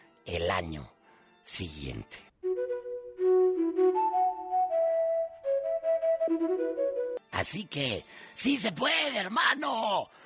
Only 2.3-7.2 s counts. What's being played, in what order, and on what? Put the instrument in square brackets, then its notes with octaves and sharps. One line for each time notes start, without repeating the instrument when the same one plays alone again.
[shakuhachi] F#4
B4
B4
F#4
E4
F#4
A5
F#5
F#5
E5
C#5
E5
E5
E5
E5
E4
E4
F#4
B4
C#5
B4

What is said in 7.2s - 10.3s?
Así que sí se puede, hermano,